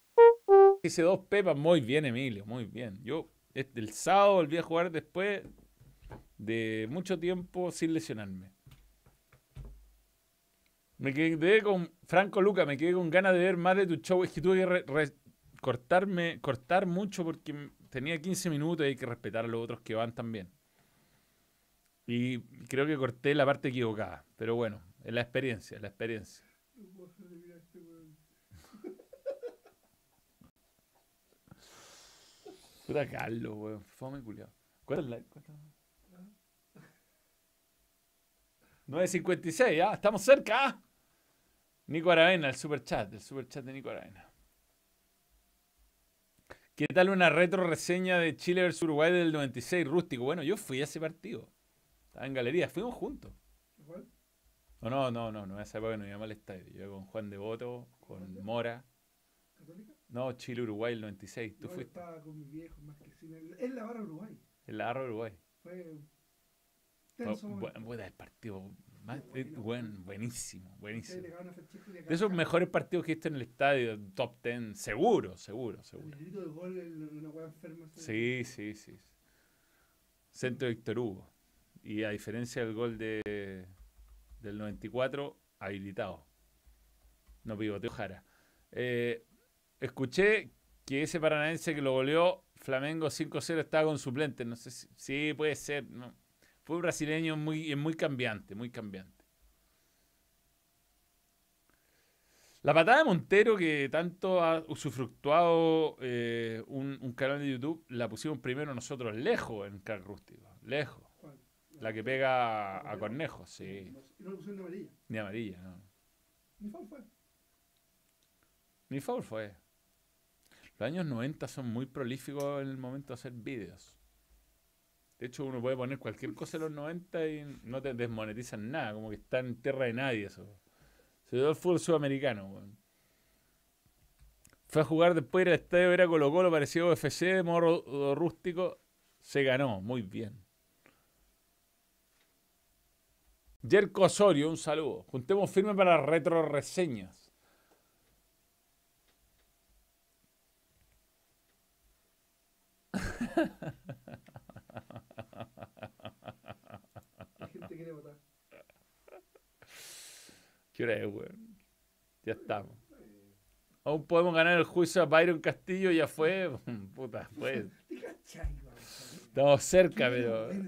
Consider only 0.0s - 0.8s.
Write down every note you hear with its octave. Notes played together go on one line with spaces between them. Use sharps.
A#4
G4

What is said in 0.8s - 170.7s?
Hice dos pepas. Muy bien, Emilio. Muy bien. Yo este, el sábado volví a jugar después de mucho tiempo sin lesionarme. Me quedé con Franco Luca, me quedé con ganas de ver más de tu show. Es que tuve que re- re- cortarme, cortar mucho porque tenía 15 minutos y hay que respetar a los otros que van también. Y creo que corté la parte equivocada. Pero bueno, es la experiencia, es la experiencia. Este. Puta Carlos, weón. Fome culiado. ¿Cuántos likes? ¿Cuántos? 9.56, ya, estamos cerca. ah. Nico Aravena, el super chat, el super chat de Nico Aravena. ¿Qué tal una retro reseña de Chile vs Uruguay del 96 rústico? Bueno, yo fui a ese partido. Estaba en galería, fuimos juntos. ¿Cuál? No, no, no, no, no, esa época no íbamos al estadio. Yo iba con Juan Devoto, con Mora. ¿Católica? No, Chile-Uruguay el 96. Tú yo fuiste estaba con mi viejo más que cine. En la barra Uruguay. en la barra Uruguay. Fue un Fue tenso. bu- momento. Buena el partido. más- bueno. eh, buen- buenísimo, buenísimo. De esos mejores partidos que he visto en el estadio, top 10, seguro, seguro, El seguro. grito de gol una enferma. Sí, sí, sí. Centro de Víctor Hugo. Y a diferencia del gol de, del 94, habilitado. No pivoteo Jara. Eh, escuché que ese paranaense que lo goleó Flamengo 5-0 estaba con suplente. No sé si sí, puede ser. no. Fue un brasileño muy, muy cambiante, muy cambiante. La patada de Montero, que tanto ha usufructuado eh, un, un canal de YouTube, la pusimos primero nosotros lejos en Crack Rústico. Lejos. La que pega a, a Cornejo, sí. Y no lo pusieron de amarilla. Ni amarilla, no. Ni foul fue. Ni foul fue. Los años 90 son muy prolíficos en el momento de hacer vídeos. De hecho, uno puede poner cualquier cosa en los 90 y no te desmonetizan nada, como que está en tierra de nadie eso. Se dio el fútbol sudamericano, weón. Fue a jugar después del estadio, era Colo Colo, parecido a UFC, morro rústico. Se ganó, muy bien. Jerko Osorio, un saludo. Juntemos firme para retro reseñas. ¿Qué hora es, weón? Ya estamos. Aún podemos ganar el juicio a Byron Castillo, ya fue. Puta, fue. Estamos cerca, pero